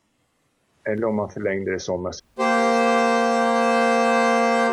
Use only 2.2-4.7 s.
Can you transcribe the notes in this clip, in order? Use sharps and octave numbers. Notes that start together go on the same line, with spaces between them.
A#3 G4 C5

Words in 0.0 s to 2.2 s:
Eller om man förlängde det i somras.